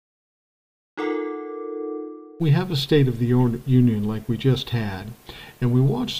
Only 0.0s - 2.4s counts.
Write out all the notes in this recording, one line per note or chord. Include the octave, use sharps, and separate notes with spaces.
D#4 F4 A4 A#4 F#5 D6